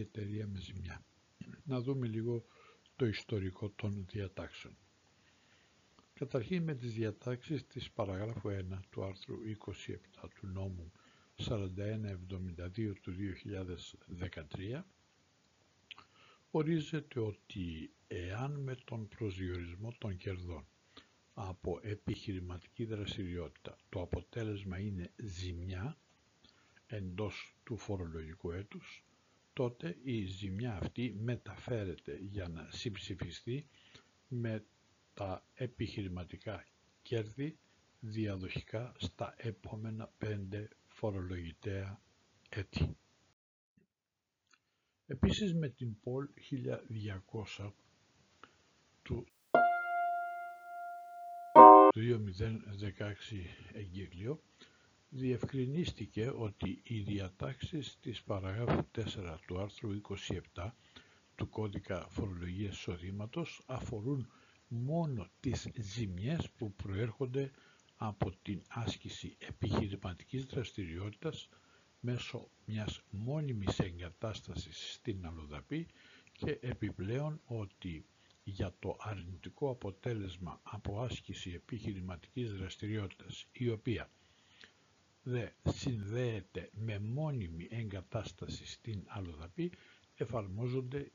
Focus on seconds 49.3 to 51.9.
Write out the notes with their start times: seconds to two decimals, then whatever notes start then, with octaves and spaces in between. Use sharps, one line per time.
49.54 F5
51.56 D#4 G4 C5 F#5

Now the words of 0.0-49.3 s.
εταιρεία με ζημιά. Να δούμε λίγο το ιστορικό των διατάξεων. Καταρχήν με τις διατάξεις της παραγράφου 1 του άρθρου 27 του νόμου 4172 του 2013 ορίζεται ότι εάν με τον προσδιορισμό των κερδών από επιχειρηματική δραστηριότητα το αποτέλεσμα είναι ζημιά εντός του φορολογικού έτους, τότε η ζημιά αυτή μεταφέρεται για να συμψηφιστεί με τα επιχειρηματικά κέρδη διαδοχικά στα επόμενα πέντε φορολογητέα έτη. Επίσης με την ΠΟΛ 1200 του